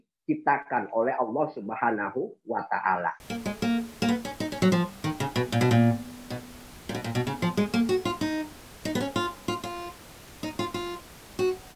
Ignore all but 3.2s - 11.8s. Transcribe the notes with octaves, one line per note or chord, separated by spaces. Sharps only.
A#3
G#3
A#3
A#3
B3
C#4
D#4
C#4
F#3
F3
D#3
C#3
B2
A#2
B2
A#2
B2
A#2
B2
A#2
B2
C#3
F3
G#3
A#3
F#4
F4
D#4
D#4
B3
C#4
F4
F4
F4
D#4
F4
F4
F#4